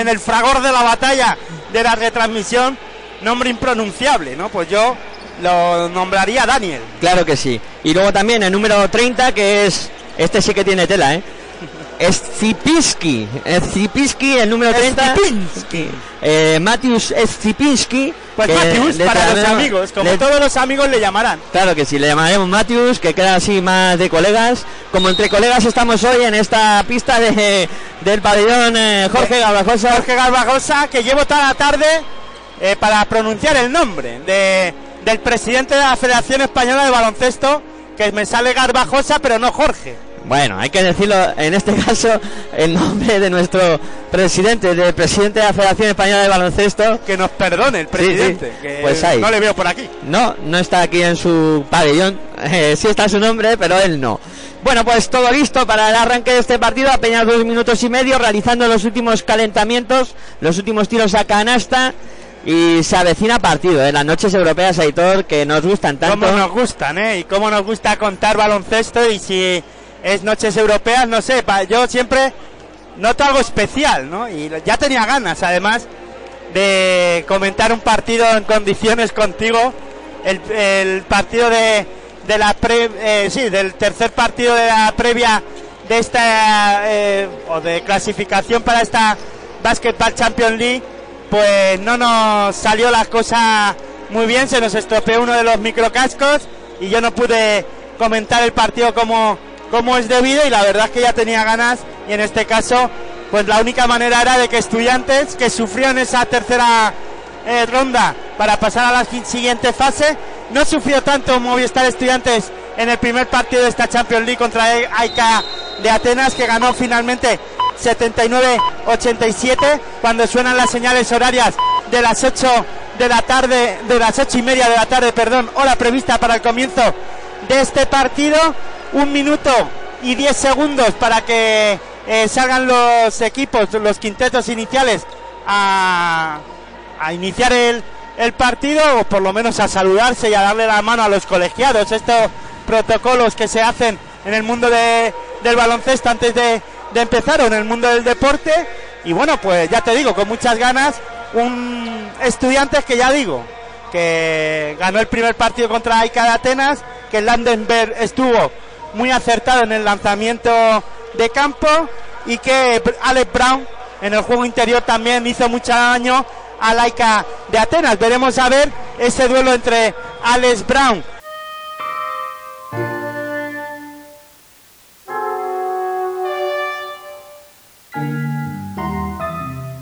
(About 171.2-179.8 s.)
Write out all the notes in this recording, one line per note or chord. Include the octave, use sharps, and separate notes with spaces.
D#5
C5 D6 E6
A#2 D4 F4 A5
C4 F#4 G#4 A4
D5
D3 A#3 G#5 F6 B6
G2
D#2 G3 E4 F#5 A#5 C6
E2 E5 D#6 A6
C3